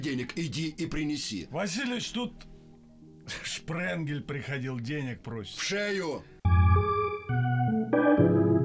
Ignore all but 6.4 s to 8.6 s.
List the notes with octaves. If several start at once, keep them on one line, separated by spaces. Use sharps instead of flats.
F2 G#2 G#5 D6
G#4 D6
B2 F#5
A3
D4 D#4 B4 D5 G5 G#5
G#2 C3 F3 E4 G#4